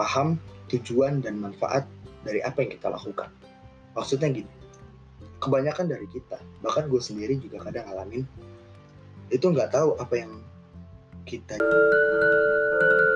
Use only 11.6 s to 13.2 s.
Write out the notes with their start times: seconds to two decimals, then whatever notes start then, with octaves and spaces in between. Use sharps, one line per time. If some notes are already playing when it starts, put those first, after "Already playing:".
Already playing: E4 A4 D5 F6
11.71 F6
11.92 F#6
12.12 E4 A4 D5
12.22 F#6
12.32 F6
12.72 E4 A4 C5
12.81 F#6
12.91 F6
12.99 F#6